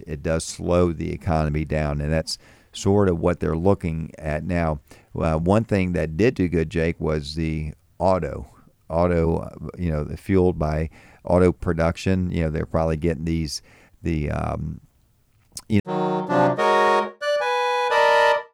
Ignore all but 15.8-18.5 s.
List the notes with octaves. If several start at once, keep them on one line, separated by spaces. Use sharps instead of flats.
D#3 F#3
C3 F3 F#3 D4
G#3 F#4 A#4 C#5 D#5
D5 F#6
B4 G#5
A#4 D5 D#5 A5 B5